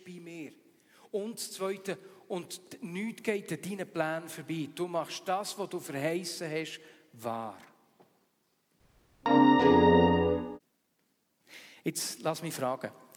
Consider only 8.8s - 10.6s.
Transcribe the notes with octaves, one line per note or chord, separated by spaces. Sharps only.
C#3 A#3 C4 D4 A#5
F2 B3 D4 G#4